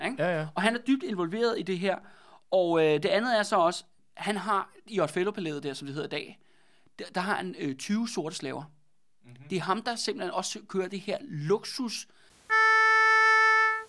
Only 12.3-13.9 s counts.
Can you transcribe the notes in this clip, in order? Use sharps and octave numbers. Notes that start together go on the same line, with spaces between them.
A4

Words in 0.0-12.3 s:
Ikke? Ja, ja. Og han er dybt involveret i det her. Og øh, det andet er så også, han har i Otfello-palæet der, som det hedder i dag, der, der har han øh, 20 sorte slaver. Mm-hmm. Det er ham, der simpelthen også kører det her luksus